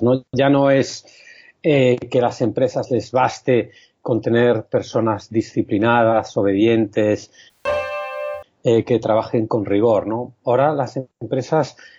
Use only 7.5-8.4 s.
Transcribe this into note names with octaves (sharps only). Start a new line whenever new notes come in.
C5 D5 G5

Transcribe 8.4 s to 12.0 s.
eh, que trabajen con rigor. ¿no? Ahora las empresas